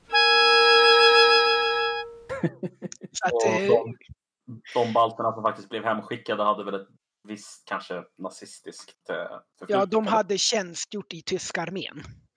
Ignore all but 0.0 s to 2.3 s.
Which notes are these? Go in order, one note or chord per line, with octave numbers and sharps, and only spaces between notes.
A#4 G#5 E6 G#6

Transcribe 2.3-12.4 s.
Så att, eh, de, de balterna som faktiskt blev hemskickade hade väl ett visst kanske nazistiskt eh, Ja, de hade tjänstgjort i tyska armén.